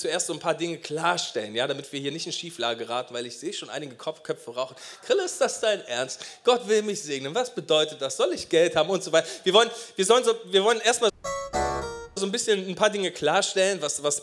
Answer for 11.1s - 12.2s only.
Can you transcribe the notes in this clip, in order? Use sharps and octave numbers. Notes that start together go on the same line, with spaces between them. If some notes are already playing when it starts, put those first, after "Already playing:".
C#5 E5 C#6
C#2 B2 D4 F#4 E5 A5
A#4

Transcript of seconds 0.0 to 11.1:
zuerst so ein paar Dinge klarstellen, ja, damit wir hier nicht in Schieflage geraten, weil ich sehe schon einige Kopfköpfe rauchen. Grill, ist das dein Ernst? Gott will mich segnen. Was bedeutet das? Soll ich Geld haben und so weiter? Wir wollen, wir sollen so, wir wollen erstmal